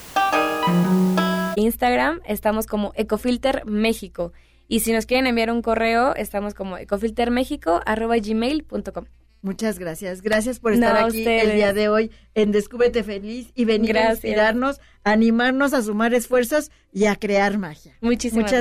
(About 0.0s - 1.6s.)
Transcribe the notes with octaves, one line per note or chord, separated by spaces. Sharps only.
G4
D#3 G3 G#4
F3 B5
F#3
E4